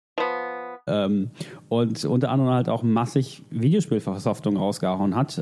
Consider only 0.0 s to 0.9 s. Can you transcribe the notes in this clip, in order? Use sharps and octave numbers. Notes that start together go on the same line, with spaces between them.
F3 B3